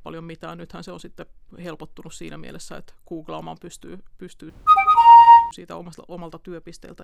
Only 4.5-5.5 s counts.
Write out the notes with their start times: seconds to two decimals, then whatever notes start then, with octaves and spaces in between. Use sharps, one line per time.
4.67 D#6
4.76 G5
4.86 D#6
4.96 A#5